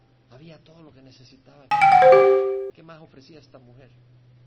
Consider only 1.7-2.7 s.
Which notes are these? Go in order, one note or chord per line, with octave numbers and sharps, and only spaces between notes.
G#5
G5
F#5
C5
G4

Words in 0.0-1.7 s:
había todo lo que necesitaba.